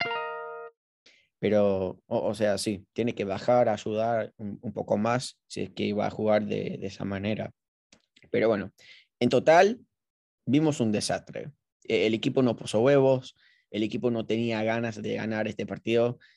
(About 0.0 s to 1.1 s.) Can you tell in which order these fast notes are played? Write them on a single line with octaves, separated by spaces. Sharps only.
F5 A#4 A#5 D#5